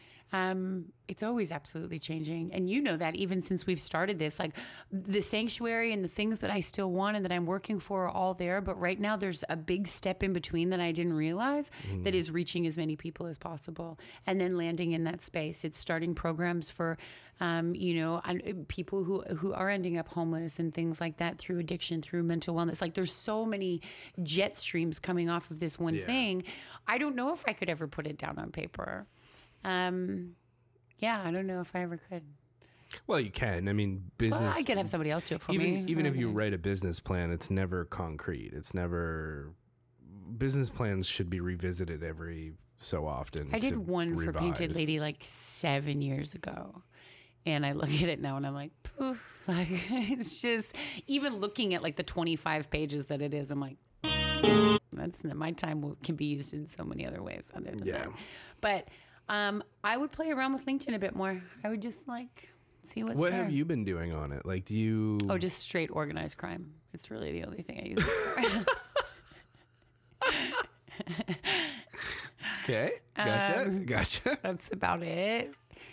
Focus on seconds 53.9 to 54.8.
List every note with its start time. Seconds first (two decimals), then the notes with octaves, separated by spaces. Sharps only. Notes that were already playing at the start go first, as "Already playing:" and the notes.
54.04 C#2 D#4
54.43 D#2 A2 D#3 G#3 A3 G#4